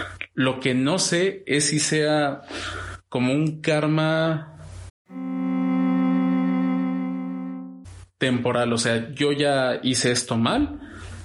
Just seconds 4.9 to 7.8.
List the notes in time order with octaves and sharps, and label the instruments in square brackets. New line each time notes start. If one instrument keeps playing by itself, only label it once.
[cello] F#3 C4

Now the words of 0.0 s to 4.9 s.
Lo que no sé es si sea como un karma